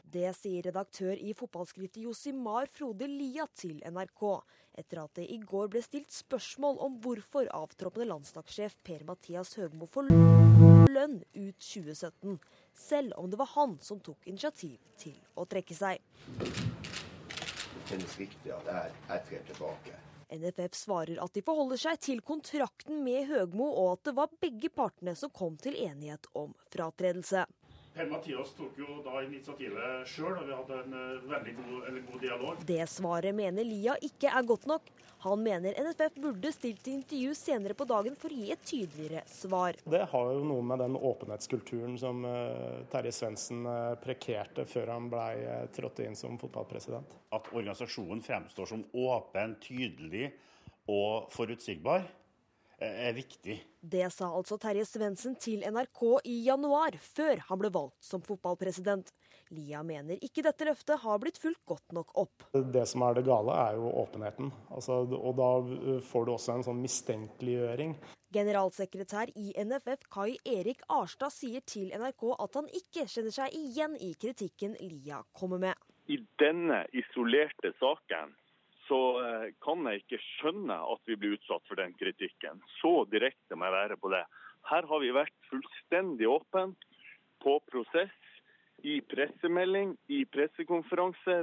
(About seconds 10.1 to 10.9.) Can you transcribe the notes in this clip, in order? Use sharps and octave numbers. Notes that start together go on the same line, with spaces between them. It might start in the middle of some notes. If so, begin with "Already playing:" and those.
Already playing: A2 E3
E3